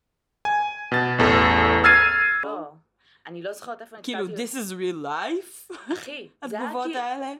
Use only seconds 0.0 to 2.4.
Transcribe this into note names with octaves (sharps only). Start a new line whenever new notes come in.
G#5
B2 A6
A1 E2 A4
E6 F6 G#6 A6 C7 D#7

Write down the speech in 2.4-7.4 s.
לא. אני לא זוכרת איפה נתקלתי. כאילו, this is real life? אחי, זה היה כאילו, האלה?